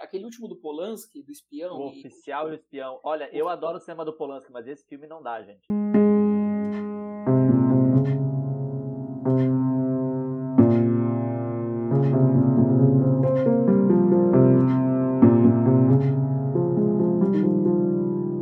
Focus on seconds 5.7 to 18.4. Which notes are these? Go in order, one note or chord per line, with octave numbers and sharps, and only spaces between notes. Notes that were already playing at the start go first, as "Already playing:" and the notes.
Already playing: G#3
G#3
C3
A#2
C3
C#3
C3
A#2
C#3
C3
A#2
A#2
C3
C#3
C4
C4
A#3
G3
F3
F3
C3
A#2
A#2
C3
C#3
F3
G#3
F3
G3
D#3
F3
F3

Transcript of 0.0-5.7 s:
Aquele último do Polanski, do espião. O e... oficial e o espião. Olha, eu adoro o cinema do Polanski, mas esse filme não dá, gente.